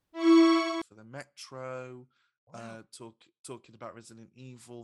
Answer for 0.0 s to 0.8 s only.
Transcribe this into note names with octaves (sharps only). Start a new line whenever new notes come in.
E4 C#6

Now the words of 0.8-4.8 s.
for the Metro, Wow. uh, talk talking about Resident Evil